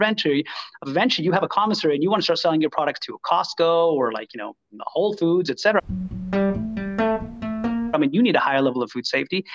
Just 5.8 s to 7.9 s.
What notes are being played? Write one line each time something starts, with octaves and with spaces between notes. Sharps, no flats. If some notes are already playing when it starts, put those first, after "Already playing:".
F#3
F#3
G3
A3
G3
A3
A#3
A3
A#3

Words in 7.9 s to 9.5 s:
I mean, you need a higher level of food safety.